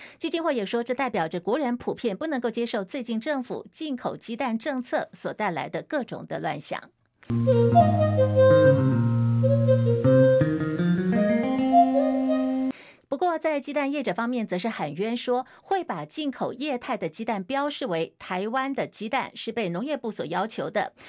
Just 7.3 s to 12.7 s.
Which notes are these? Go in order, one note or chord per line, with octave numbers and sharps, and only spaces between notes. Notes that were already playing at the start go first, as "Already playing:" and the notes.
Already playing: A#2
C5
A#4
A#2 F5
G#2 D#5
D#5
C5
C5
D#3
C#3
C3
A#2
C5
C#5
C5
A#4
C3 C5
D#3
D#3
F3
F#3
A#3
G#3 D#5
A#3
C4
C4
F5
C#5
D#5
D#5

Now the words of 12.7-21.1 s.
不过，在鸡蛋业者方面，则是喊冤说，会把进口液态的鸡蛋标示为台湾的鸡蛋，是被农业部所要求的。